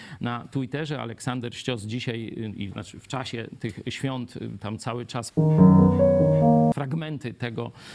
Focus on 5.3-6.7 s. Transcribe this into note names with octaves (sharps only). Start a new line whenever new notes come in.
D#3
F#2
B3
C#5
D#3
A#3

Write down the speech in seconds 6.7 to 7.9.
fragmenty tego